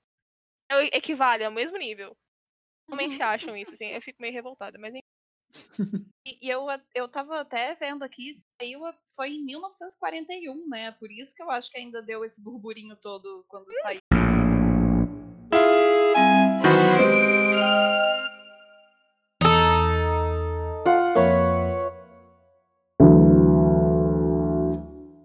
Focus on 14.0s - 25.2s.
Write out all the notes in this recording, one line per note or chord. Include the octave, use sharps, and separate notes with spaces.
A#1 A2
E4 F4 G#4
G3 C4 E5 G#5
D#3 E3 F#3 B3 F#4 C5 B5
G#3 C4 G4 D7
D#5 G5 F6
E2 D#4 A4
F4 F#5
F2 A#3 B4 C#5 E5
D2 E3 F#3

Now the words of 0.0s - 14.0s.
equivale ao mesmo nível. Realmente acham isso, assim. Eu fico meio revoltada, mas e, e eu, eu tava até vendo aqui, saiu, foi em 1941, né? Por isso que eu acho que ainda deu esse burburinho todo quando hum, saiu.